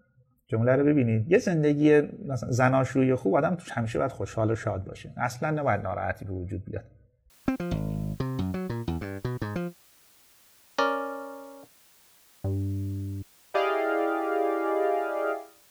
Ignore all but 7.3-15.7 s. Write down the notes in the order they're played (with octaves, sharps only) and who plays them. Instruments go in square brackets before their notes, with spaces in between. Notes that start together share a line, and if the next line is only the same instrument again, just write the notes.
[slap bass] C4
F3
G#1
C3
F#2
F#3
A#2
E2
G2
B2
G#2
F3
[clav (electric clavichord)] C#4 A#4 D5
[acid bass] G2
[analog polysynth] E4 G4 G#4 D5 D#5 F5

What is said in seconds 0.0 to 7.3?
جمله رو ببینید. یه زندگی زناشویی خوب آدم توش همیشه باید خوشحال و شاد باشه. اصلا نباید ناراحتی به وجود بیاد.